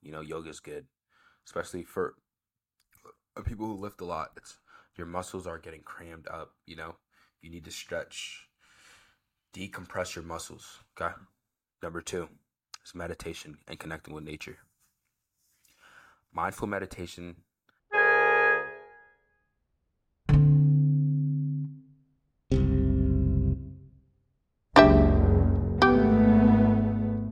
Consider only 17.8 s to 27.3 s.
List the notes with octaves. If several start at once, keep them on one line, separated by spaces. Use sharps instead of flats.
D2 G#4 A#4 G#5
D3 C4
F#1 C2 C3
F#1 C#2 D4 G4 E5
G#1 A3 B3 G4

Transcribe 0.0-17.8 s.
You know, yoga's good, especially for people who lift a lot, it's your muscles are getting crammed up, you know? You need to stretch, decompress your muscles, okay? Number two is meditation and connecting with nature. Mindful meditation